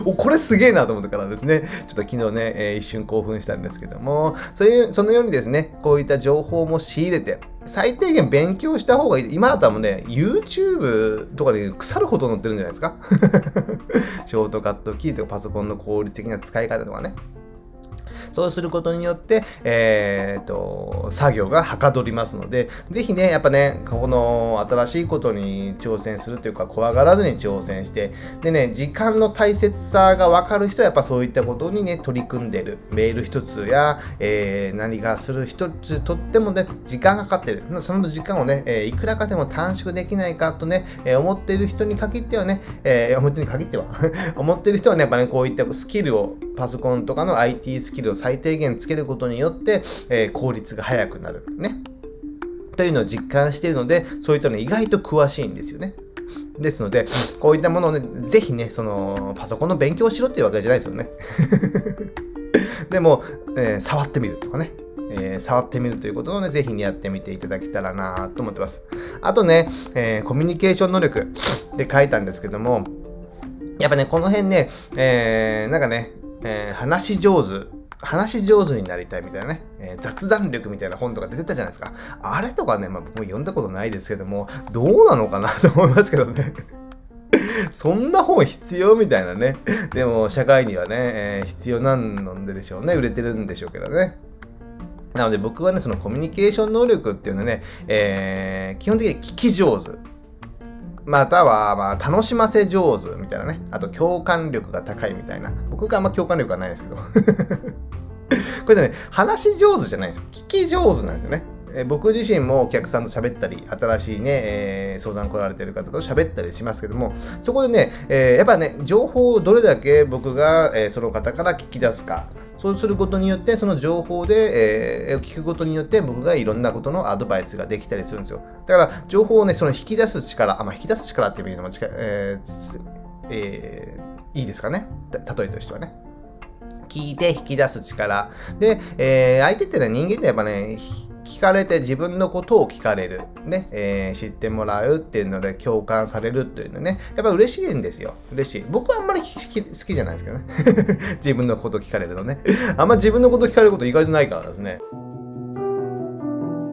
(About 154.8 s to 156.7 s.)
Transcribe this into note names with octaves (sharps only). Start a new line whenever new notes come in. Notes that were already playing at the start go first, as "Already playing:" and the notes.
Already playing: A4
B2
B2
B2
B2 G4
B2 F#4
B2 E4
B2 D4
E3 D4